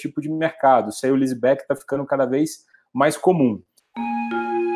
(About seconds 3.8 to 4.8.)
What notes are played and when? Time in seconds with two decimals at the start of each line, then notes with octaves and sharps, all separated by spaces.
3.96 A#3 G#5
4.31 F4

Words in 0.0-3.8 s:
tipo de mercado. O sale leaseback está ficando cada vez mais comum.